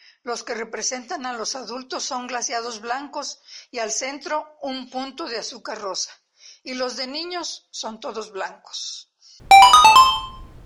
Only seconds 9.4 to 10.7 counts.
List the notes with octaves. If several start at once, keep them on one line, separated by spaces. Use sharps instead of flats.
G5
B5
D#6
A5
C6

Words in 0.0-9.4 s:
Los que representan a los adultos son glaciados blancos y al centro un punto de azúcar rosa. Y los de niños son todos blancos.